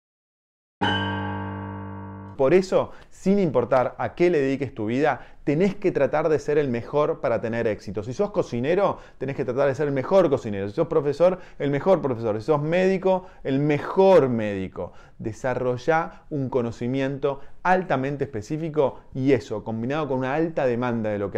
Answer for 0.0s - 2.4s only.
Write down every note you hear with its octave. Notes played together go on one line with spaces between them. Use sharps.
G1 G#5 A#5 G6 F#7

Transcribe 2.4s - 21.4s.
Por eso, sin importar a qué le dediques tu vida, tenés que tratar de ser el mejor para tener éxito. Si sos cocinero, tenés que tratar de ser el mejor cocinero. Si sos profesor, el mejor profesor. Si sos médico, el mejor médico. Desarrolla un conocimiento altamente específico y eso, combinado con una alta demanda de lo que